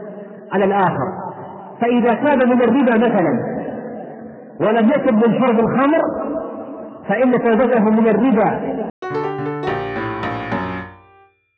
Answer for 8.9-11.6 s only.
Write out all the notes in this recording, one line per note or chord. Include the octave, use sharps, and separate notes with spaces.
F#4
D3 A4
G4
D3
A4
F#4
A#1 G4
A2
A#1
F#2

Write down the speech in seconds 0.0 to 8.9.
على الآخر. فإذا تاب من الربا مثلا ولم يتب من شرب الخمر فإن توبته من الربا